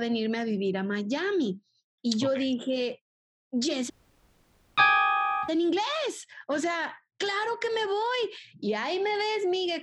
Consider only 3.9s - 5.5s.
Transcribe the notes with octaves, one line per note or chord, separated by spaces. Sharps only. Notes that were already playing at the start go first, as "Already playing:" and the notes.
G5 G#5 D6 D#6